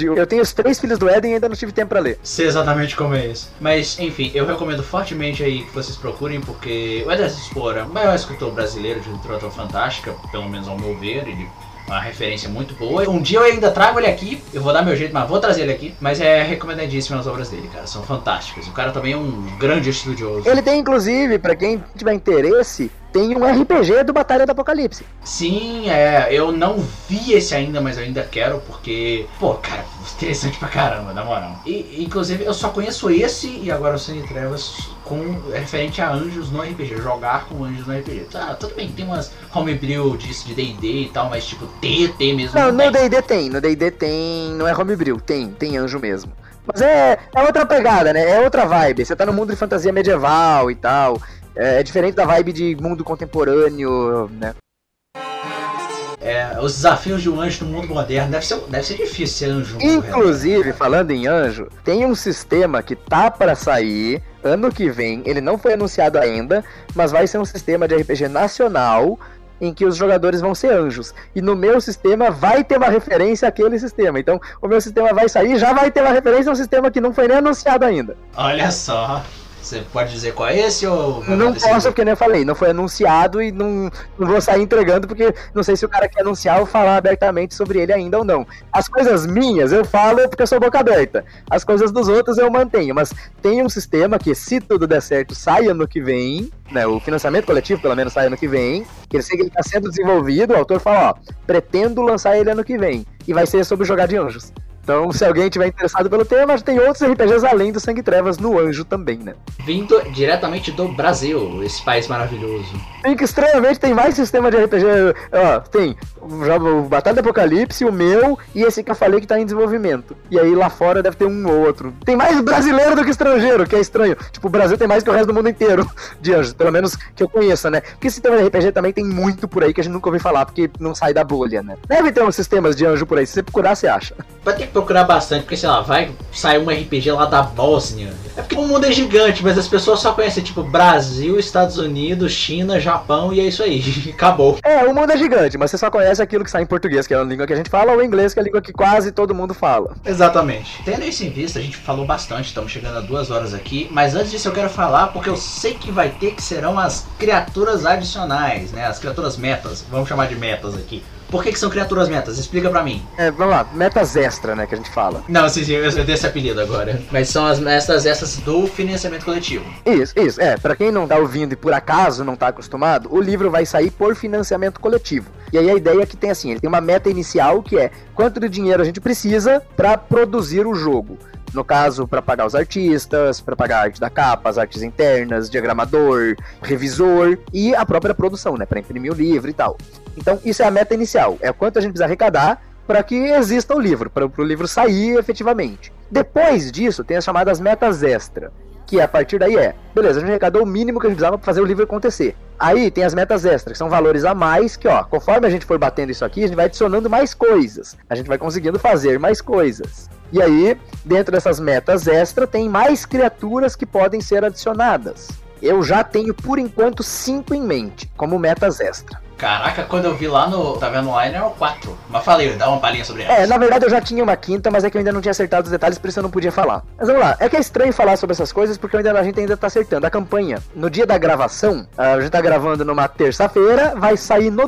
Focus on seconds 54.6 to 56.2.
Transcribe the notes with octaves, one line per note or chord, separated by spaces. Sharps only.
D3 C4
D3 G#3 C4
F4 G#4
A4
C#3